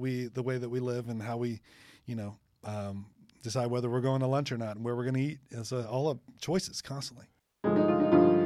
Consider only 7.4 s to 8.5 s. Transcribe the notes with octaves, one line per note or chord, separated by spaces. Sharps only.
G2 D3 F3 G#3
D#4
F4
D#4
G2 D3 F3 F4